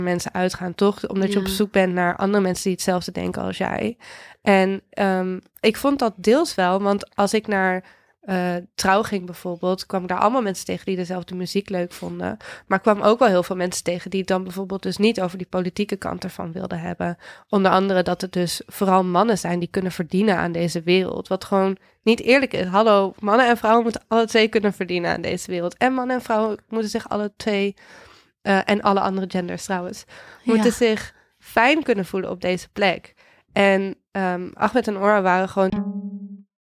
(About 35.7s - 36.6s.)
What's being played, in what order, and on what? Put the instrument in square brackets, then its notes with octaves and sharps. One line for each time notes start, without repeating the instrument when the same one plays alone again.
[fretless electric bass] G3 G#3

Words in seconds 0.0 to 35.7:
mensen uitgaan, toch? Omdat je op zoek bent naar andere mensen die hetzelfde denken als jij. En ehm, ik vond dat deels wel, want als ik naar eh, trouw ging bijvoorbeeld, kwam ik daar allemaal mensen tegen die dezelfde muziek leuk vonden. Maar kwam ook wel heel veel mensen tegen die het dan bijvoorbeeld dus niet over die politieke kant ervan wilden hebben. Onder andere dat het dus vooral mannen zijn die kunnen verdienen aan deze wereld. Wat gewoon niet eerlijk is. Hallo, mannen en vrouwen moeten alle twee kunnen verdienen aan deze wereld. En mannen en vrouwen moeten zich alle twee, eh, en alle andere genders trouwens, moeten Ja. zich fijn kunnen voelen op deze plek. En ehm Ahmed en Ora waren gewoon